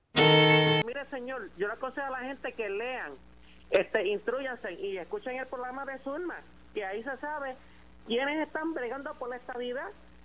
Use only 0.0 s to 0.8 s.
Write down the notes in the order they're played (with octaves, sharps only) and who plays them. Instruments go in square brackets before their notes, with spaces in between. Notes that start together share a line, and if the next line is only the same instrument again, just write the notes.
[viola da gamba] D#3 A4